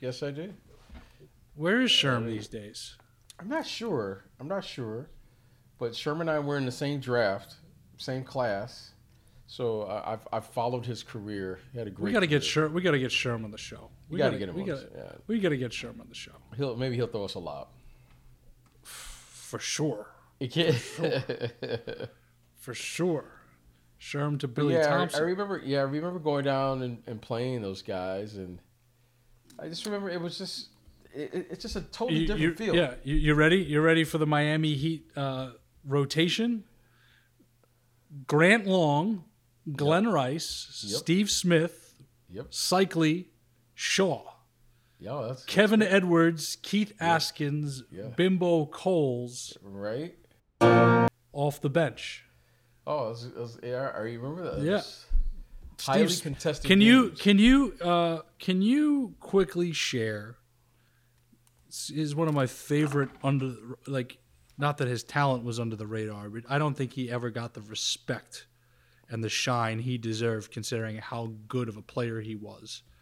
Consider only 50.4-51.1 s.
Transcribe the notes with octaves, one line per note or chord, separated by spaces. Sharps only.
A#2 F3 A#3 F4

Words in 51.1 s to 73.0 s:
off the bench. Oh, it was, yeah, I remember that. Yeah. highly contested. Can you can you uh, can you quickly share? Is one of my favorite under like not that his talent was under the radar, but I don't think he ever got the respect and the shine he deserved, considering how good of a player he was.